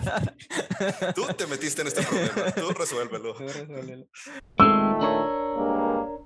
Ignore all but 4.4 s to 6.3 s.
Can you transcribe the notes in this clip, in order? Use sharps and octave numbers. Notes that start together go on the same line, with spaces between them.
A#2 D#3 G#3 A3 C4 E6
D4 A#4 C#5
G2 G#3 A#3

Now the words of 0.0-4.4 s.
Tú te metiste en este problema. Tú resuélvelo. Tú resuélvelo.